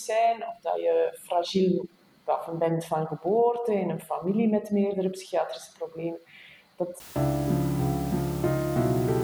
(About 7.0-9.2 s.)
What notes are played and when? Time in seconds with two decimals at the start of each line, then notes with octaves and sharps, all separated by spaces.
7.16 C#2 D4 E4
7.48 C#3 F3
7.79 C#2
8.12 C#3 F3
8.43 C#2 D#4 F4
8.76 B2 F#3 E4 F#4
9.08 G4 A4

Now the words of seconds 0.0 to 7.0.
zijn, of dat je fragiel bent van geboorte, in een familie met meerdere psychiatrische problemen. Dat